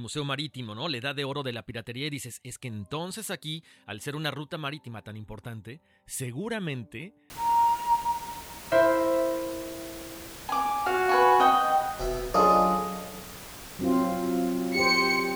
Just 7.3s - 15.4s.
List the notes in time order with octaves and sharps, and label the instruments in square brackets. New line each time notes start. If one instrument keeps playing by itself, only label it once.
[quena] A#5
[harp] E4 A#4 C5 E5
[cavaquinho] G#5 D6
[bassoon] F#4 [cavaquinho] F5
[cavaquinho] B4 G#5 C#6
D#5 F#5 G5
[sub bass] E1 [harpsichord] B2 E5
[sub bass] F#3 [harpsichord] C#4 D4 F4 [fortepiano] G#4 A4 [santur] D#5
[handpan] F#3 C4 F4
[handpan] G4 C5 [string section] C#7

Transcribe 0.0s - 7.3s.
Museo Marítimo, ¿no? La edad de oro de la piratería y dices, es que entonces aquí, al ser una ruta marítima tan importante, seguramente